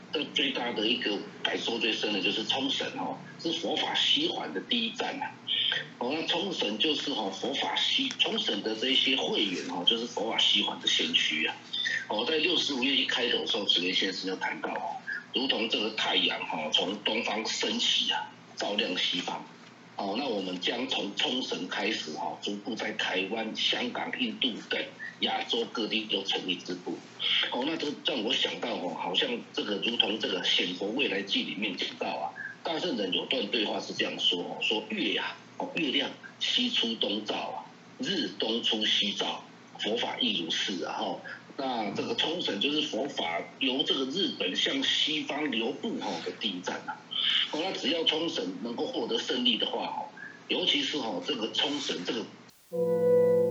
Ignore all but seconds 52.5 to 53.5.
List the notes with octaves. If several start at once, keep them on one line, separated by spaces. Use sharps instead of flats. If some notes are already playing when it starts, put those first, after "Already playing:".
A2 F3 B4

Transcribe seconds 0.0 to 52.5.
的最大的一个感受最深的就是冲绳哈，是佛法西环的第一站呐。哦，那冲绳就是哈佛法西，冲绳的这些会员哈，就是佛法西环的先驱啊。哦，在六十五页一开头的时候，池田先生就谈到哦，如同这个太阳哈，从东方升起啊，照亮西方。哦，那我们将从冲绳开始哈，逐步在台湾、香港、印度等亚洲各地都成立支部。哦，那都让我想到哦，好像这个如同这个《显佛未来记》里面提到啊，大圣人有段对话是这样说哦，说月呀，哦月亮西出东照啊，日东出西照，佛法亦如是啊哈。那这个冲绳就是佛法由这个日本向西方流布哈的第一站呐。哦，那只要冲绳能够获得胜利的话哈，尤其是哈这个冲绳这个